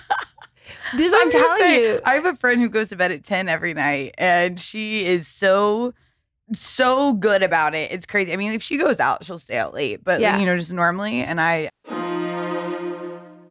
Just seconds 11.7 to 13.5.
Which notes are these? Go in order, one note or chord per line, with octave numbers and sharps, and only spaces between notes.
F3 D#4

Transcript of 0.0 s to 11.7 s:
This I I'm telling say, you. I have a friend who goes to bed at 10 every night and she is so so good about it. It's crazy. I mean, if she goes out, she'll stay out late, but Yeah. you know, just normally and I